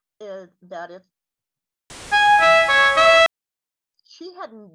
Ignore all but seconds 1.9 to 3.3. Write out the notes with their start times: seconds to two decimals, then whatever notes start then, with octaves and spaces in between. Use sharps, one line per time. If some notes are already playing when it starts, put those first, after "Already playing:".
2.12 G#5
2.41 E5
2.69 C#5
2.97 E5